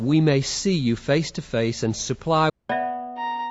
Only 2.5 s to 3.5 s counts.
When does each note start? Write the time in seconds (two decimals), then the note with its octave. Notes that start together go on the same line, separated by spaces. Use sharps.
2.69 B3 D5 E5
3.18 A#5